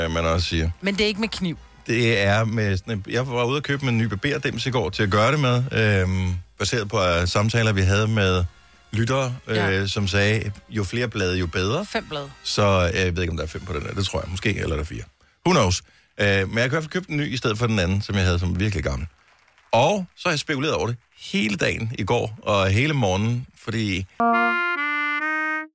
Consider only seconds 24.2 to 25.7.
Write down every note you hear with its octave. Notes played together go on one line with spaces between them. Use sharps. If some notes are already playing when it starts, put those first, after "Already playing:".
Already playing: A#3
F4
D4
D#4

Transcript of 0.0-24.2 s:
øh, man også siger. Men det er ikke med kniv. Det er med sådan en, Jeg var ude og købe en ny barberdims i går til at gøre det med, øhm, baseret på uh, samtaler, vi havde med lyttere, øh, Ja. som sagde, jo flere blade, jo bedre. Fem blade. Så øh, jeg ved ikke, om der er fem på den der. Det tror jeg måske, eller der er fire. Who knows? Øh, men jeg kan i hvert fald købe en ny i stedet for den anden, som jeg havde som virkelig gammel. Og så har jeg spekuleret over det hele dagen i går og hele morgenen, fordi